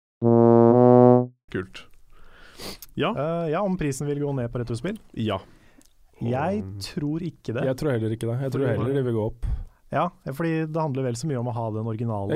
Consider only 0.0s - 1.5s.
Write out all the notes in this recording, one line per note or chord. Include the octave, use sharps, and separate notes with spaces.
A#2
B2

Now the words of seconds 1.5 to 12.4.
kult. Ja. Uh, ja, om prisen vil gå ned på retrospill? Ja. Jeg tror ikke det. Jeg tror heller ikke det. Jeg tror heller det vil gå opp. Ja, fordi det handler vel så mye om å ha den originale.